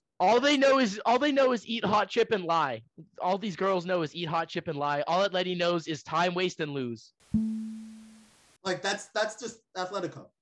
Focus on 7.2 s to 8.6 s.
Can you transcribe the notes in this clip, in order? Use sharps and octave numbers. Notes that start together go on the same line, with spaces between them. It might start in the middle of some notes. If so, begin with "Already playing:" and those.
A3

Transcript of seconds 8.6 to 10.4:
Like that's that's just Atletico.